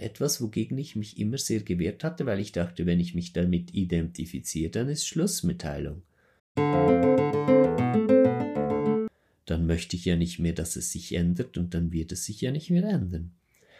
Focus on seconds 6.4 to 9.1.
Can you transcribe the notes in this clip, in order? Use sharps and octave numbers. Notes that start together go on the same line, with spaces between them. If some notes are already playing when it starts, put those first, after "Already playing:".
D3
F2
C4
D3
D3
D3
C4
E2
B2
A3
C4
B2
D4
D2
D3
A3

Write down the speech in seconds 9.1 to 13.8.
Dann möchte ich ja nicht mehr, dass es sich ändert und dann wird es sich ja nicht mehr ändern.